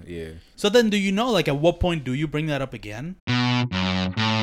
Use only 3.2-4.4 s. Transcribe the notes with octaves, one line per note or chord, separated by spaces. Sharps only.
B2
F#2
A2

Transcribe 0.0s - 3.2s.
Yeah. So then, do you know like at what point do you bring that up again?